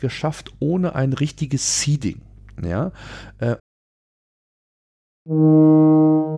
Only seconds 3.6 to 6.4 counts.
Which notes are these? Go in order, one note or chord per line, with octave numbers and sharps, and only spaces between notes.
D#3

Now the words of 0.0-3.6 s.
geschafft ohne ein richtiges Seeding. Ja, äh,